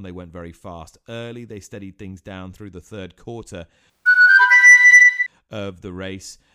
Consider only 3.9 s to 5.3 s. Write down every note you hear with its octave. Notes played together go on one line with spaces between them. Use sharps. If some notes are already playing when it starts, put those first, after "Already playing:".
F#6
F#6
G6
B5
B6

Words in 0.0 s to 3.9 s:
They went very fast early. They steadied things down through the third quarter